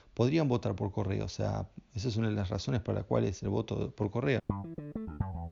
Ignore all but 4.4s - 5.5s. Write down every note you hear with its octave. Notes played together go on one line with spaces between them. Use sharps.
G2
E3
D3
A3
D2
F#2
E2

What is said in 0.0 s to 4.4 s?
podrían votar por correo. O sea, esa es una de las razones para las cuales el voto por correo,